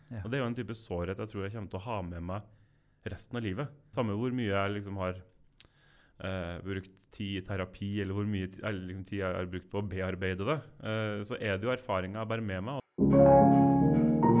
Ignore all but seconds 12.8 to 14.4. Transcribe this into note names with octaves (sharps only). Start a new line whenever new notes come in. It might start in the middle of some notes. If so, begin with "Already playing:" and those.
C#2 C#3 F3
C#5
F5
G#5
C#2 C#3 F3
D#2 D#3
A#2 F3 A#5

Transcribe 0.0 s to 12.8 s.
Ja. Og det er jo en type sårhet jeg tror jeg kommer til å ha med meg resten av livet. Samme hvor mye jeg liksom har eh, brukt tid i terapi, eller hvor mye eller liksom tid jeg har brukt på å bearbeide det, uh, så er det jo erfaringa jeg bærer med meg.